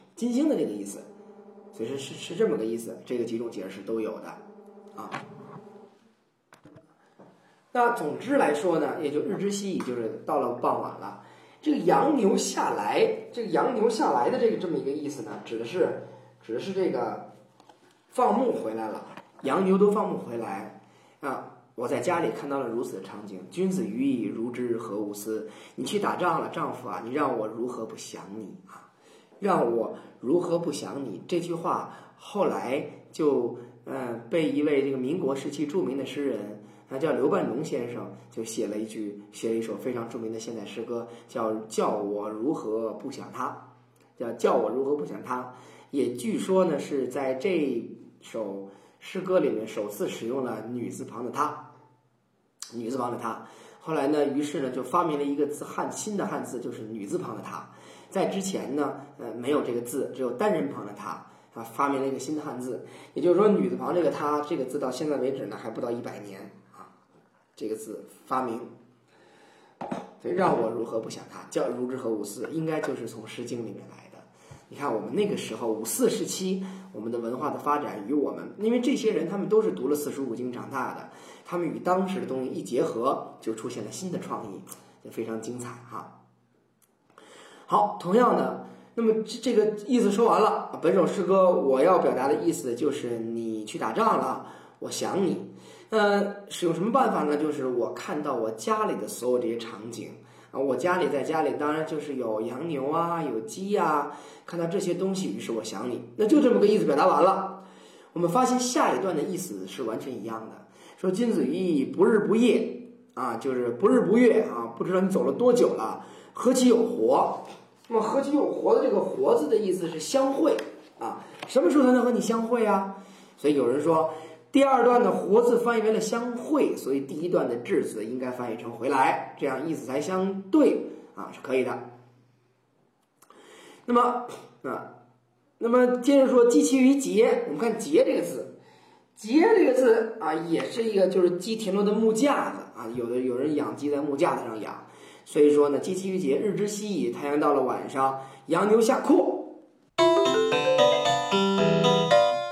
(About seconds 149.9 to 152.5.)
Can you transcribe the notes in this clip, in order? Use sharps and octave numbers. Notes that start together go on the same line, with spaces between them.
E4 F4
G4
C4
A4
D3 B4
C5
B3 D5
E5
D4 F5
G3
E2
B3
F4 D5